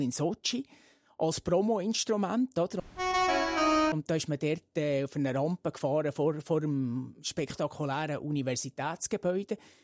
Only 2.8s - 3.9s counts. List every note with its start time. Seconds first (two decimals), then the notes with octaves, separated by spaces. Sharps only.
2.98 F#4
3.13 F#4
3.28 C#4 E4
3.56 D#4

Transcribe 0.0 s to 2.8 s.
in Sochi. Als Promo-Instrument, oder?